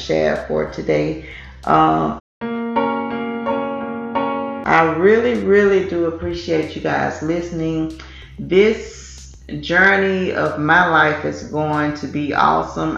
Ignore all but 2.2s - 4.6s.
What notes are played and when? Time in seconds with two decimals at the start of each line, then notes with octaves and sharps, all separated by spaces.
2.41 A#3
2.76 C#4 A#4 C#5
3.10 A#3
3.46 C#4 A#4 C#5
3.81 A#3
4.15 C#4 A#4 C#5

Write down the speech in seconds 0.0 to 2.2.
share for today. Um,